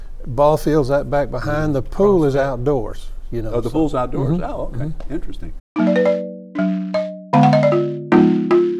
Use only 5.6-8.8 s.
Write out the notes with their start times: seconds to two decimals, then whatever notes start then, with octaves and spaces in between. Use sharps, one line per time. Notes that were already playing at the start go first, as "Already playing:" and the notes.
5.76 F#3 A#3 D#4
5.87 D5
5.96 B4
6.06 D5
6.55 F#3 D4
6.94 D#5
7.33 D3 G#3 B3 F5
7.43 F#5
7.53 D#5
7.63 D5
7.72 F4
8.12 F3 G#3 B3 D#4 F4
8.51 F4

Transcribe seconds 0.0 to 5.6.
ball fields that back behind. Mm-hmm. The pool is outdoors. You know. oh, the so- pool's outdoors. Mm-hmm. Oh, okay. Mm-hmm. Interesting.